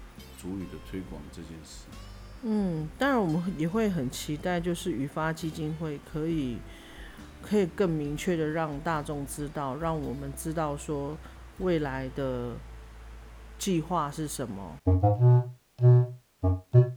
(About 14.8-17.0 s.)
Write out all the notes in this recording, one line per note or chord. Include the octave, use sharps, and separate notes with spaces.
F#2
G#2
B2
B2
F#2
B2